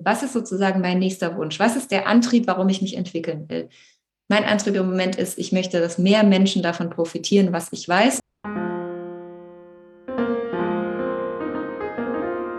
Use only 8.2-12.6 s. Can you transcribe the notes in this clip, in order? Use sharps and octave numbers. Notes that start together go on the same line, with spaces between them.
G#3
F3
C4
A#3
F3
G#3
C4
D#4
C4
D#4
G#4
A#3
C4
D#4
F4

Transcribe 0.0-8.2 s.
Was ist sozusagen mein nächster Wunsch? Was ist der Antrieb, warum ich mich entwickeln will? Mein Antrieb im Moment ist, ich möchte, dass mehr Menschen davon profitieren, was ich weiß